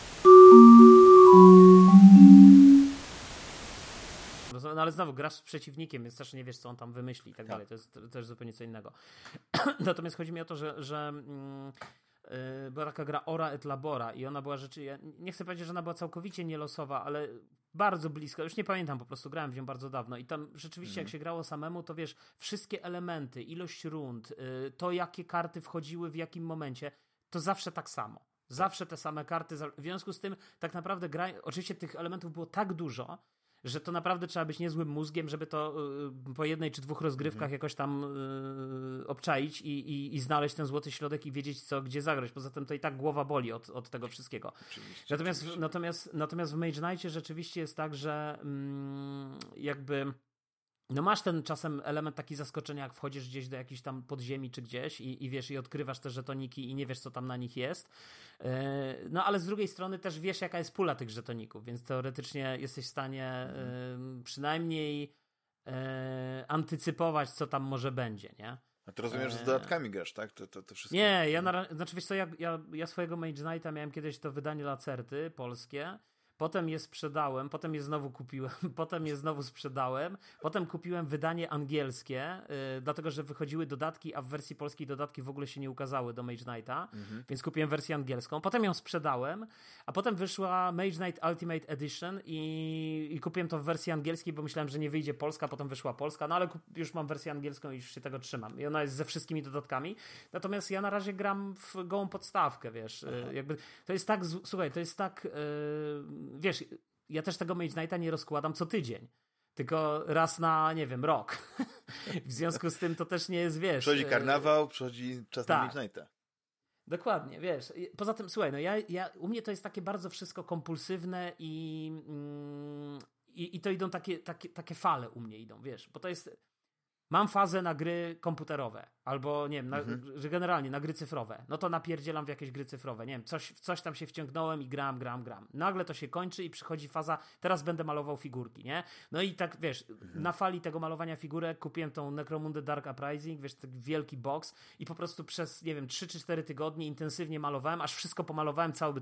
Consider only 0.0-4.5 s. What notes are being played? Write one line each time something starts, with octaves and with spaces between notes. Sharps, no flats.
F#4 D6
A#3
F#4
F#4 D6
C#6
B5
F#3 C#6
F#3
G3
C#4